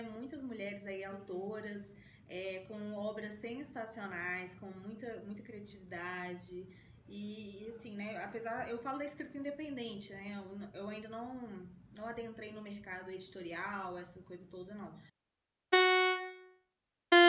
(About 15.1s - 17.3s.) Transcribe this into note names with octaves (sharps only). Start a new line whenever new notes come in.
F#4
F4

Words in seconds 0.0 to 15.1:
Muitas mulheres aí autoras, é, com obras sensacionais, com muita, muita criatividade. E, assim, né, apesar, eu falo da escrita independente, né, eu, eu, ainda não, não adentrei no mercado editorial, essa coisa toda, não.